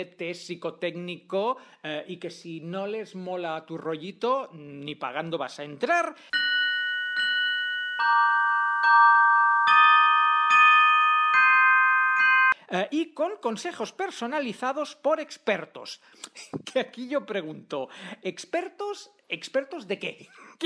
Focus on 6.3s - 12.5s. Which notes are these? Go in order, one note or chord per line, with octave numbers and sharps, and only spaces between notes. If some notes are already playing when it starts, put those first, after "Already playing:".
F#6 A#6 F#7
F#6 A#6 F#7
A#5 D6 G6
A#5 D6 G6
D#6 A6 D#7 G7
D#6 A6 D#7 G7
C6 G6 C7 D#7
C6 G6 C7 D#7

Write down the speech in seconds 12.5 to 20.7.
eh, y con consejos personalizados por expertos. Que aquí yo pregunto, ¿expertos ¿Expertos de qué?